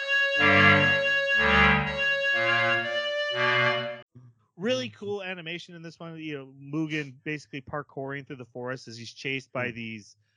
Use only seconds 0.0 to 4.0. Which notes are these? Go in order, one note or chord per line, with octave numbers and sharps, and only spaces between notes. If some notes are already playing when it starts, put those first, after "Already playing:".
Already playing: C#5
G2 D3 G3 A#3
D2 D3 G3
C#5
A#2 A#3
D5
B2 A#3